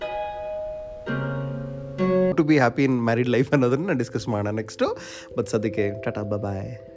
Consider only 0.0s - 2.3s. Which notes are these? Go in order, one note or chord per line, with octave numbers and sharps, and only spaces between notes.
B4 D#5 G#5
C#3 A#3 C4 G4 A#4
F#3 C#5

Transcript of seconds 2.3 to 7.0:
to be happy in married life ಅನ್ನೋದನ್ನ ಡಿಸ್ಕಸ್ ಮಾಡೋಣ ನೆಕ್ಸ್ಟು ಬಟ್ ಸದ್ಯಕ್ಕೆ tata bye